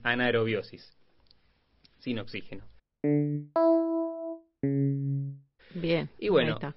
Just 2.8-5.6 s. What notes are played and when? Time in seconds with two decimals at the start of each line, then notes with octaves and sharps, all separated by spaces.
3.04 D3
3.56 E4
4.63 C#3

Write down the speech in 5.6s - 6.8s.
Bien. Y bueno,